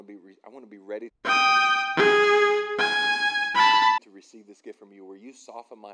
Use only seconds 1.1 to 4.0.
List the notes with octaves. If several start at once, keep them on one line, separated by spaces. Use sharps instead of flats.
G5 D#6
G#4
G#5
A5 B5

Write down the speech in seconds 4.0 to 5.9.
to receive this gift from you where you soften my